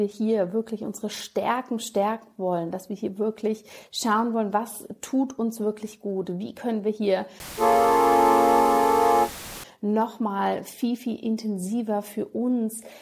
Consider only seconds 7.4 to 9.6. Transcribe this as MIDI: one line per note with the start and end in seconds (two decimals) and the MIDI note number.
7.59 9.23 58
7.59 9.23 61
7.59 9.23 65
7.59 9.23 68
7.59 9.23 69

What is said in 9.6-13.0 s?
nochmal viel, viel intensiver für uns